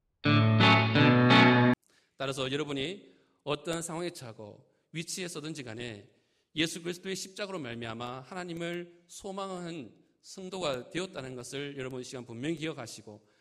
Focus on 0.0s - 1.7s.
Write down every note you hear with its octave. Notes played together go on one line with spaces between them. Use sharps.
A2 D3
F#3 A3 C#4
B2 D3
F#3 A3 C#4